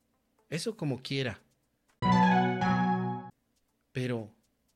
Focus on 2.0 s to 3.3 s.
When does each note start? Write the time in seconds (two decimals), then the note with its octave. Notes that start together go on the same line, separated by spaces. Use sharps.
2.02 B2 F#3 B5
2.12 A5
2.23 G#5
2.31 F#5
2.61 B2 F#3 G#5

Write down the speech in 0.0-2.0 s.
Eso como quiera.